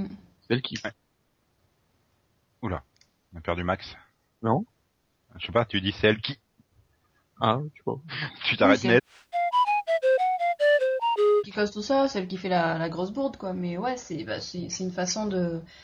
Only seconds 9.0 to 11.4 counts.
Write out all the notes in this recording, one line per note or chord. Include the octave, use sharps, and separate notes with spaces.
F5
B5
G#5
E5
C5
F#5
F5
D5
C5
A#5
G#4